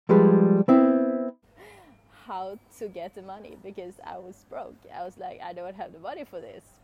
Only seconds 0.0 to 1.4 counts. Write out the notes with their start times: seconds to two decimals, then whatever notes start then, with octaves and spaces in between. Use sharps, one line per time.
0.09 F3 G3 G#3 G#4 B4
0.68 B3 C4 E4